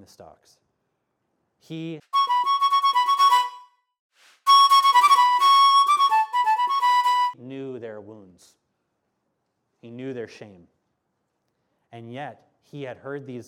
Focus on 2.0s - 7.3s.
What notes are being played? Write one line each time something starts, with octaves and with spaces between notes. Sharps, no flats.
C#6
B5
C#6
C#6
C#6
C#6
B5
C#6
C#6
B5
C#6
C#6
C#6
B5
D6
C#6
B5
C#6
D6
C#6
A5
B5
A5
B5
C#6
B5
B5